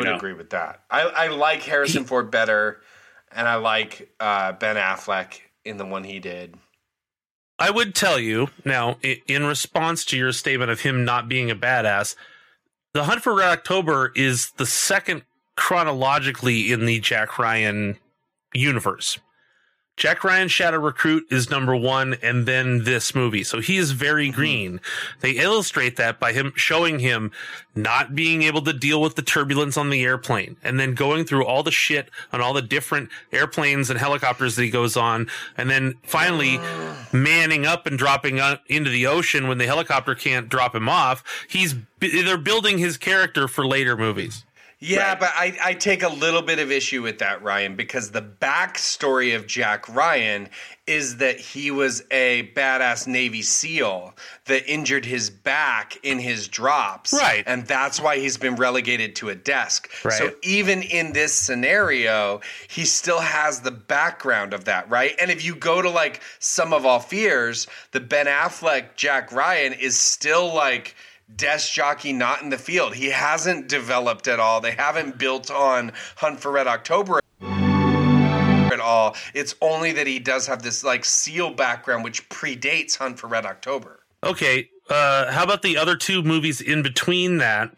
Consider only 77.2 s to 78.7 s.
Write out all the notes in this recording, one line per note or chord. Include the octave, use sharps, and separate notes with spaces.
F#2 D3 G3 B3 A5 C#6
E5 G5